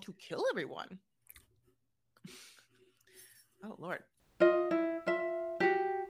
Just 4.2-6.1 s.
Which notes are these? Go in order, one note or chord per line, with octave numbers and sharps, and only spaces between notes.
F4 D#5
E4
F4 E5
F#4 G4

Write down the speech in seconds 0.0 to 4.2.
to kill everyone. oh Lord.